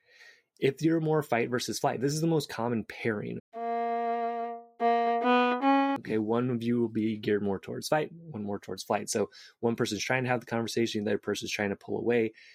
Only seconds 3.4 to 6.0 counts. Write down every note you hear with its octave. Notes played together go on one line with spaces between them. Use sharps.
A#3
A#3
B3
C#4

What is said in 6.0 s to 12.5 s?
Okay, one of you will be geared more towards fight, one more towards flight. So one person's trying to have the conversation, the other person's trying to pull away,